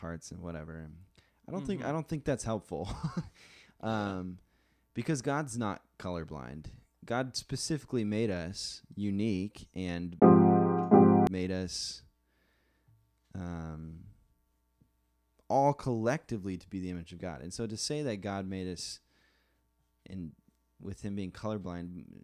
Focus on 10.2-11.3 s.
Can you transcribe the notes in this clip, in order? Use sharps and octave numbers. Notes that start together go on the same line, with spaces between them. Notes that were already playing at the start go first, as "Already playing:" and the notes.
G#2 F3 C4 G4
G#2 F3 C4 G4